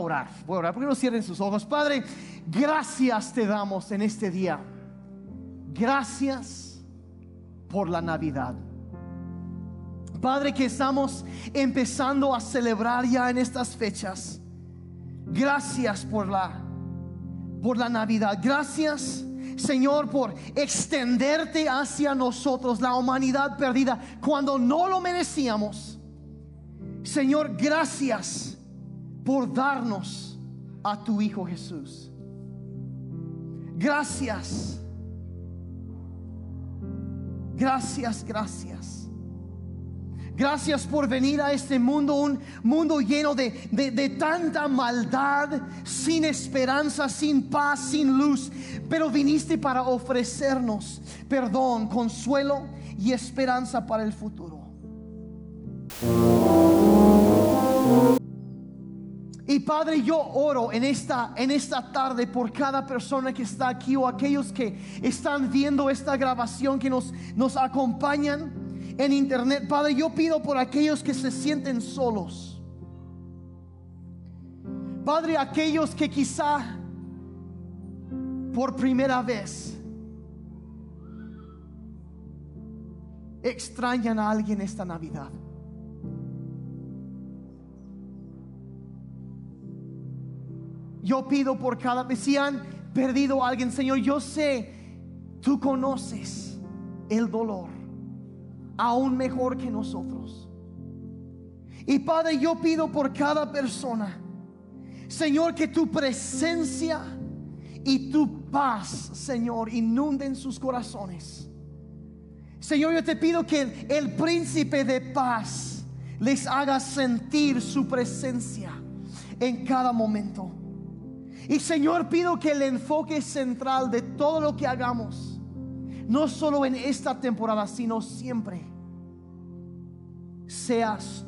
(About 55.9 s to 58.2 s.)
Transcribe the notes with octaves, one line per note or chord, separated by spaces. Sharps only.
F2 A#2
F#2 E3 F#3 G3 A#3 E4
D2 F#3 G#3
G#2 F3 A3 B3 D#4 E4
C4 C5
C3 B3 A#4